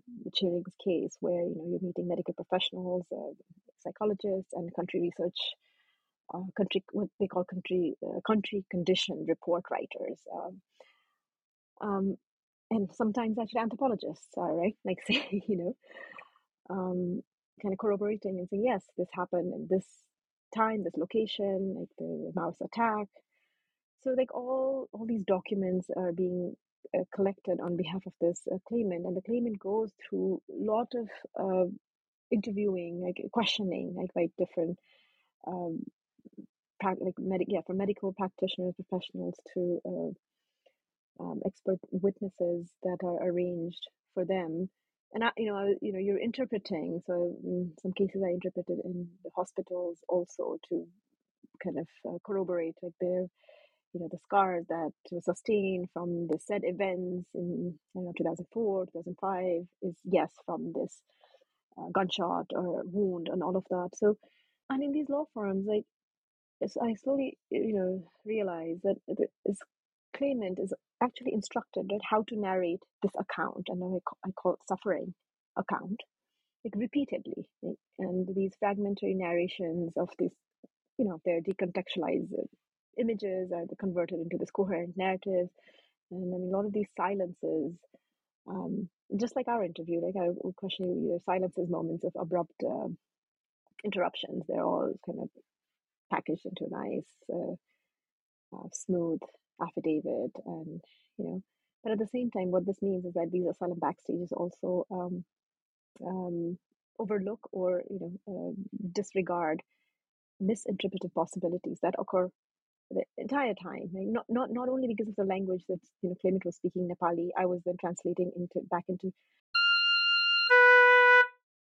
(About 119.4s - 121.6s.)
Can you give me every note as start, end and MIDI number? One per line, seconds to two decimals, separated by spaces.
119.55 120.47 89
120.50 121.21 71